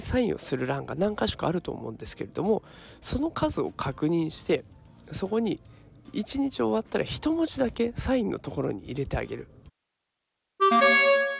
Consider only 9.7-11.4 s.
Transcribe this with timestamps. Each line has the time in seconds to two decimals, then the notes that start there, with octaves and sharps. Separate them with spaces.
10.61 G4
10.71 A#3
10.81 C#5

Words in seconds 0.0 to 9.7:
サインをする欄が何箇所かあると思うんですけれどもその数を確認してそこに 1日終わったら1文字だけサインのところに入れてあげる